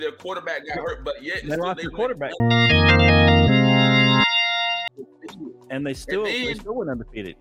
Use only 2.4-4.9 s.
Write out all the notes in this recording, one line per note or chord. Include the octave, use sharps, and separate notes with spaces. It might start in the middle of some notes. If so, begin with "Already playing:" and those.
Already playing: A#2 A#3
F5 A#5
F2 D#3 A#3 D#5 G#5
C5 F5
F5
D#5 G#5
F5 A#5
C3 G#3 C4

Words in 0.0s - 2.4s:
Their quarterback got hurt, but yet They still lost they their quarterback.